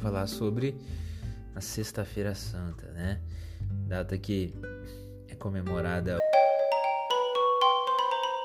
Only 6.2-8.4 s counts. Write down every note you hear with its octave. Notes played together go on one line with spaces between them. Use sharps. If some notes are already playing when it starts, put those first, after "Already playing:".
Already playing: D#5
C#5 G5
C#5
A#5
G5
B4 B5
B4 C#6
G5 C6
C5 C6
B5
C5 A#5
B5